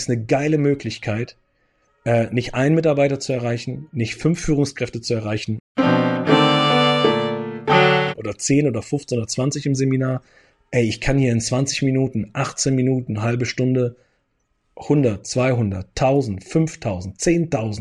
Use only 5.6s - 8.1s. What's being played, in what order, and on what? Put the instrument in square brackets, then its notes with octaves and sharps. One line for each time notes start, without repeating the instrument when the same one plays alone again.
[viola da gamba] B2 F3 [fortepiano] C4 D4
[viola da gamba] D3 D5 [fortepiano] D#3 A3 C4
[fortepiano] B3
A#2 A3
[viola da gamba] D3 F#3 D4 [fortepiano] A4 G5 D#6